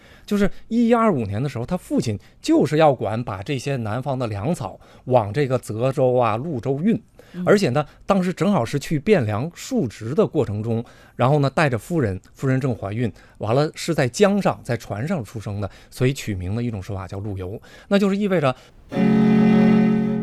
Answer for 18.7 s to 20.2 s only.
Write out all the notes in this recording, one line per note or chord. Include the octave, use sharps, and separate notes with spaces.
C#3 F#3 A3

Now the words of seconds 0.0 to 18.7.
就是一一二五年的时候，他父亲就是要管把这些南方的粮草往这个泽州啊、潞州运，而且呢，当时正好是去汴梁述职的过程中，然后呢，带着夫人，夫人正怀孕，完了是在江上，在船上出生的，所以取名的一种说法叫陆游，那就是意味着